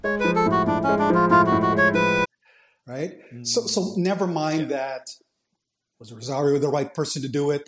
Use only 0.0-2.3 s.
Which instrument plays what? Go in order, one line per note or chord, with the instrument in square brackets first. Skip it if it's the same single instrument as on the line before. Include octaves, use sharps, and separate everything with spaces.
[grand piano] G#3 [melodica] C#5
[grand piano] F3 [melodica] B4
[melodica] A4
[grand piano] A2
[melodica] F#4
[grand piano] A2 [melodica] D4
[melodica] C#4
[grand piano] G#3
[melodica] D4
[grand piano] F3 [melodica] F4
[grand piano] A2 [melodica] F4
[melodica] F#4
[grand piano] A2
[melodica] F#4
[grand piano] G#3
[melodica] C#5
[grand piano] F3 [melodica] B4